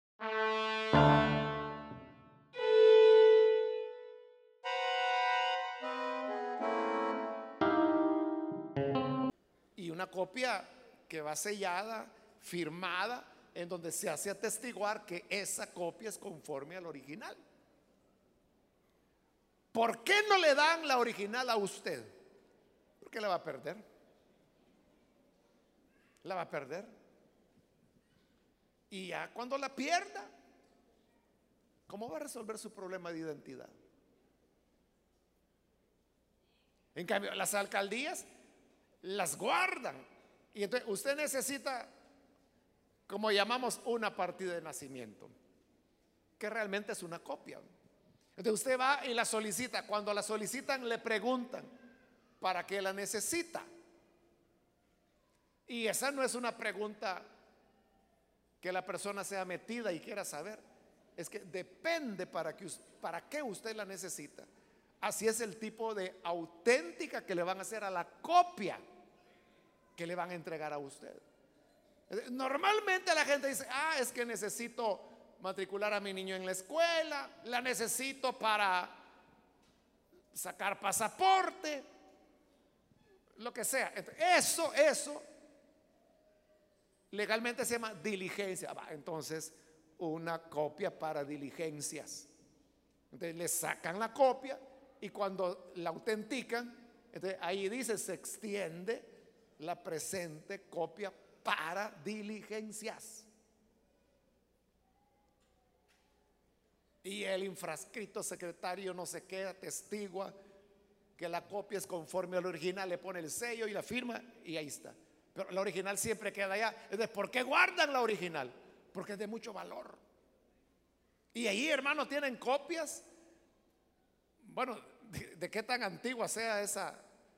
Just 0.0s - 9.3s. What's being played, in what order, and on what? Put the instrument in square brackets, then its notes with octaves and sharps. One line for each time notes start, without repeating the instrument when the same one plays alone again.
[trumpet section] A3
[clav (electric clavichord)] D2 D4 F5
[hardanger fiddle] A4 B4
[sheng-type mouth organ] B4 C5 F#5 A#5 B5
C4 B4 D#5
B3 G#4
A3 A#3 C4 C#4 E4
[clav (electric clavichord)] D#4 E4 G4 D#5 F5
C#3
C4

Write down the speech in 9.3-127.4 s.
Y una copia que va sellada, firmada, en donde se hace atestiguar que esa copia es conforme al original. ¿Por qué no le dan la original a usted? Porque la va a perder. La va a perder. Y ya cuando la pierda, ¿cómo va a resolver su problema de identidad? En cambio, las alcaldías las guardan. Y entonces usted necesita, como llamamos, una partida de nacimiento, que realmente es una copia. Entonces usted va y la solicita. Cuando la solicitan, le preguntan, ¿para qué la necesita? Y esa no es una pregunta que la persona sea metida y quiera saber. Es que depende para, que, qué usted la necesita. Así es el tipo de auténtica que le van a hacer a la copia que le van a entregar a usted. Normalmente la gente dice, ah, es que necesito matricular a mi niño en la escuela, la necesito para sacar pasaporte, lo que sea. Eso, eso legalmente se llama diligencia. Entonces, una copia para diligencias. Entonces, le sacan la copia y cuando la autentican, ahí dice, se extiende la presente copia para diligencias. Y el infrascrito secretario no se queda testigua que la copia es conforme al original, le pone el sello y la firma y ahí está. Pero la original siempre queda allá. Entonces, ¿por qué guardan la original? Porque es de mucho valor. Y ahí, hermanos, tienen copias. Bueno, de, qué tan antigua sea esa